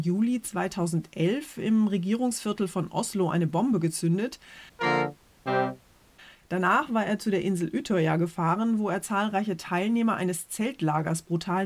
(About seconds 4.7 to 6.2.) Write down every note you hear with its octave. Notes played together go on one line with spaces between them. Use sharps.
D3 F3 A#3 F4 A#4
C3 G3 C4 G4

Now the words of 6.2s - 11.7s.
Danach war er zu der Insel Utøya gefahren, wo er zahlreiche Teilnehmer eines Zeltlagers brutal